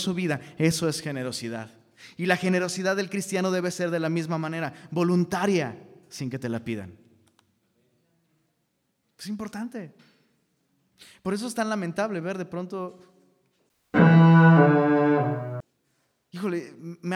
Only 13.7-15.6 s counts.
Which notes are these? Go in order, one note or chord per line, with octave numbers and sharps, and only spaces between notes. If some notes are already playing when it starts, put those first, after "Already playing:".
E3
D3
B2